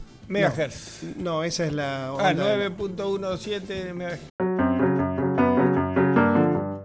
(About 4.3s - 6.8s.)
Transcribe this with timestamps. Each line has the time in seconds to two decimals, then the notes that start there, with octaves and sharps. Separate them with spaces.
4.40 F#3
4.59 F#2 C4
4.79 C#3 F#3
4.99 F#2
5.18 C#3 F#3
5.38 F#2 B3
5.57 C#3 F#3
5.77 F#2
5.96 C#3 F#3
6.16 G2 A#3
6.35 D3 F3
6.55 G2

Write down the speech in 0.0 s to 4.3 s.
megahertz. No, esa es la Ah, onda. 9.17 megahertz.